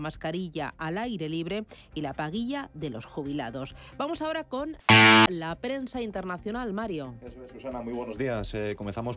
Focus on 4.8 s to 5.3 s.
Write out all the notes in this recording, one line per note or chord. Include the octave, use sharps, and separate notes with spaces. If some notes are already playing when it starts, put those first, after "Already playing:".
A2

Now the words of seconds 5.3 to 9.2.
la prensa internacional, Mario. Eso es, Susana, muy buenos días. Eh, comenzamos